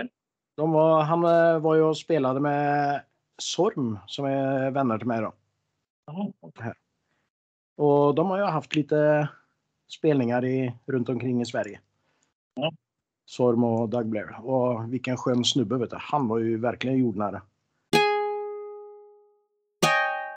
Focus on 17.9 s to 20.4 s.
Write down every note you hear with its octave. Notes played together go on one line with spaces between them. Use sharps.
G#4 G#5
C#5 D#5 G5 G#5